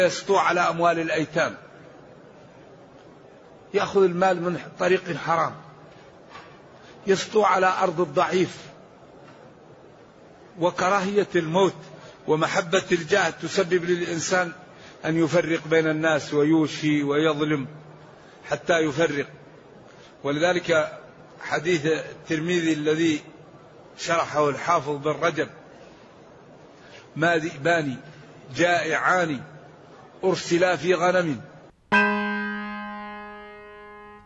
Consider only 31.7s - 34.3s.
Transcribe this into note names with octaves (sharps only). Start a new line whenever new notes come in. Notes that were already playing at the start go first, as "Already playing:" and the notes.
G#3 B5 G6 D#7 E7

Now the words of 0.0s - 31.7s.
يسطو على أموال الأيتام. يأخذ المال من طريق حرام. يسطو على أرض الضعيف. وكراهية الموت ومحبة الجاه تسبب للإنسان أن يفرق بين الناس ويوشي ويظلم حتى يفرق. ولذلك حديث الترمذي الذي شرحه الحافظ بن رجب ما ذئبان جائعان أرسلا في غنم